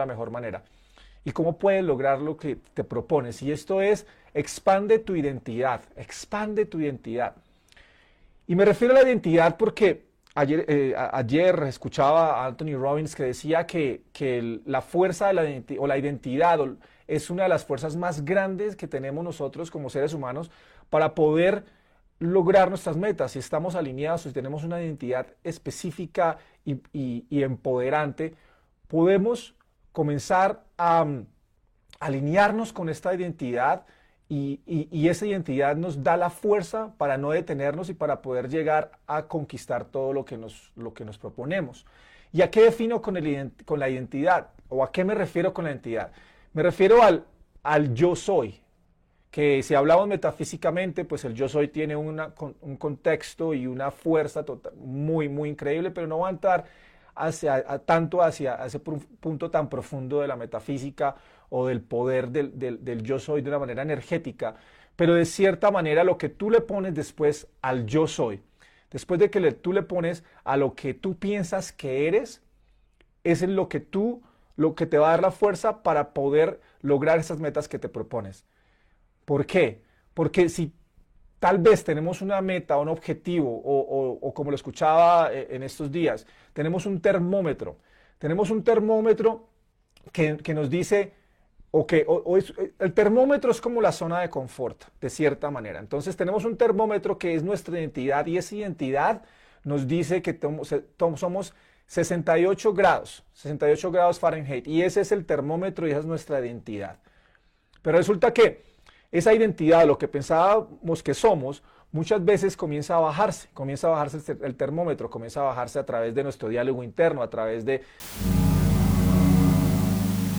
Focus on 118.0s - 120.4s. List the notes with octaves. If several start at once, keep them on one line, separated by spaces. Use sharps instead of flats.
G#1 F#2